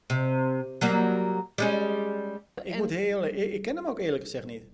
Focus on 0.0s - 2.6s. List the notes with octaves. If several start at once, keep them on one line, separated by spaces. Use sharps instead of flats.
C3
F#3 G3 A#3
G3 G#3 C#4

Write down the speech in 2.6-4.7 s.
ik moet heel ik, ik, ken hem ook eerlijk gezegd niet.